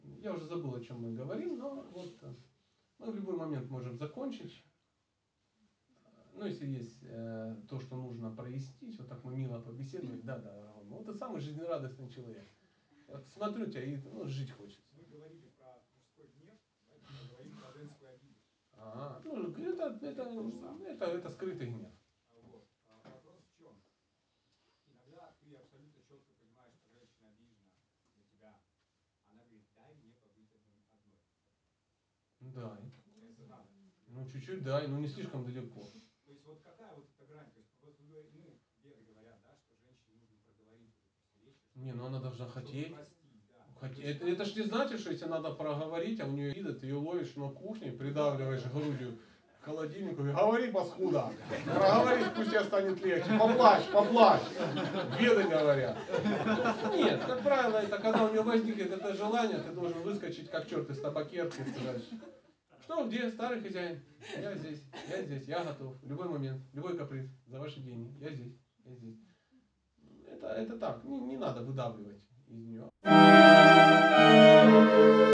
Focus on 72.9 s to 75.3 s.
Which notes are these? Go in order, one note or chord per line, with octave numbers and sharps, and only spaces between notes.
E3 G3 D#4 E5 G5
D#3 A3 D#4 D#5 F#5
A4 C5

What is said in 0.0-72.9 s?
Я уже забыл, о чем мы говорим, но вот э, мы в любой момент можем закончить. Ну, если есть э, то, что нужно прояснить, вот так мы мило побеседовали, да, да, Роман, ну, ты самый жизнерадостный человек. Вот смотрю тебя и ну, жить хочется. Вы говорили про мужской гнев, давайте поговорим про женскую обиду. А, ну, это, это, это, это скрытый гнев. Вот. А вопрос в чем? Иногда ты абсолютно четко понимаешь, что женщина обижена на тебя. Она говорит, дай мне побыть одной. Да. Это. Ну, чуть-чуть, да, но не слишком далеко. Есть вот какая вот эта грань? То есть вот вы, говорите, ну, деды говорят, да, что женщине нужно проговорить вот эти вещи. Не, ну она должна хотеть. простить, да. Хоть- Это, это ж не значит, что если надо проговорить, а у нее вида, ты ее ловишь на кухне, придавливаешь грудью к холодильнику и говори, паскуда. Проговори, пусть тебе станет легче. Поплачь, поплачь. Беды говорят. Нет, как правило, это когда у нее возникнет это желание, ты должен выскочить как черт из табакерки и сказать, что, где старый хозяин? Я здесь, я здесь, я готов. Любой момент, любой каприз, за ваши деньги. Я здесь, я здесь. Это, это так, не, не надо выдавливать из нее.